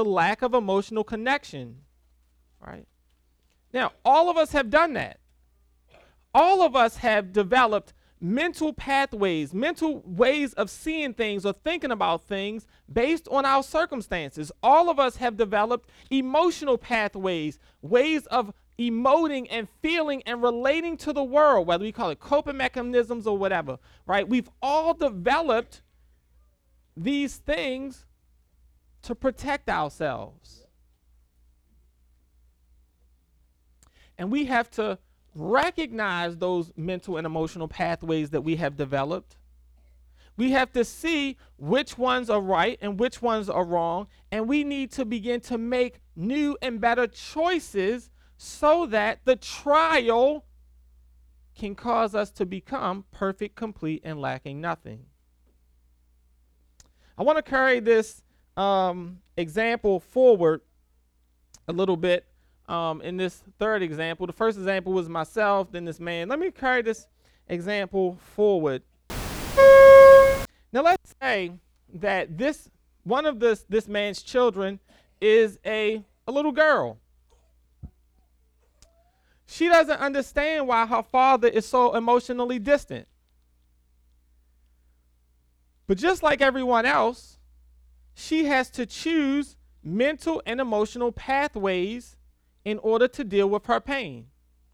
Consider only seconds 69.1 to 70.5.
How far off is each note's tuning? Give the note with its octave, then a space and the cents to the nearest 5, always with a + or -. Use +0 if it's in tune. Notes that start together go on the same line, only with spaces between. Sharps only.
C#5 -35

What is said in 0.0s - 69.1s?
lack of emotional connection. Right? Now, all of us have done that. All of us have developed mental pathways, mental ways of seeing things or thinking about things based on our circumstances. All of us have developed emotional pathways, ways of emoting and feeling and relating to the world, whether we call it coping mechanisms or whatever, right? We've all developed these things to protect ourselves. And we have to recognize those mental and emotional pathways that we have developed. We have to see which ones are right and which ones are wrong, and we need to begin to make new and better choices so that the trial can cause us to become perfect, complete, and lacking nothing. I want to carry this um, example forward a little bit um, in this third example. The first example was myself, then this man. Let me carry this example forward.